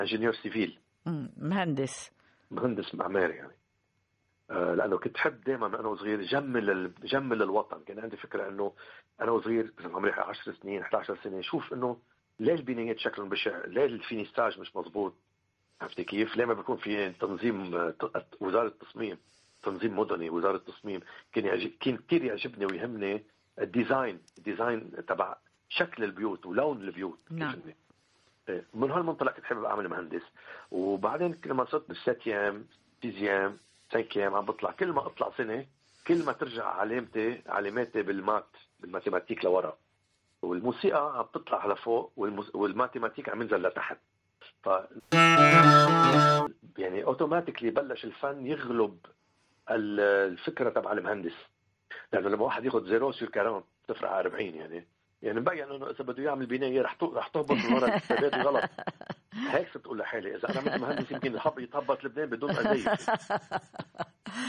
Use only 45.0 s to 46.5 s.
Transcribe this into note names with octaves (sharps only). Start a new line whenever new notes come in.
E3
D3
E3
D3
E3
C3
D3